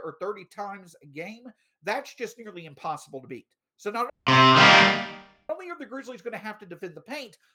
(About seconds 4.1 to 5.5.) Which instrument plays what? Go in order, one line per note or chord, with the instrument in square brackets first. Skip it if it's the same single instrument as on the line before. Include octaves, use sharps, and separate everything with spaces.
[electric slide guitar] C3
D#3 G3 A#3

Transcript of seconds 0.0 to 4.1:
or 30 times a game, that's just nearly impossible to beat. So not